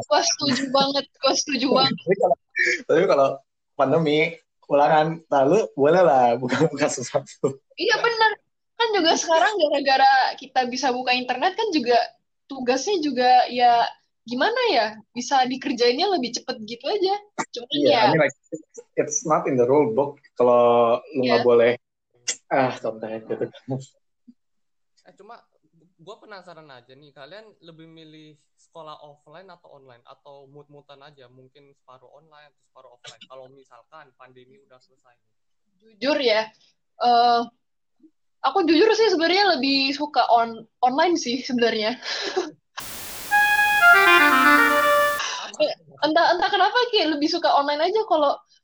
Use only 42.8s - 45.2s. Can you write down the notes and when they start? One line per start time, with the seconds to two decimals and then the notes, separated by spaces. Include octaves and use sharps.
43.32 G#5
43.57 G#5
43.81 F5
43.95 G4
44.06 F4
44.19 D4
44.31 C4
44.45 D4
44.57 A#4
44.70 D5
44.81 D5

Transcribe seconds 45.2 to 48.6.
entah entah kenapa kayak lebih suka online aja kalau